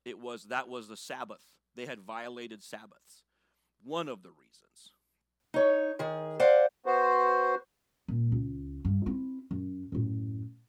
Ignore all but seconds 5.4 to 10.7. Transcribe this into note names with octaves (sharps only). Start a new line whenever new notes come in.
D#4 C#5
D#3 G#4
C5 D5 F5 F#5
B3 F#4 C5
A#2
C#2
G2
C4 E4
F#2
F#2 A2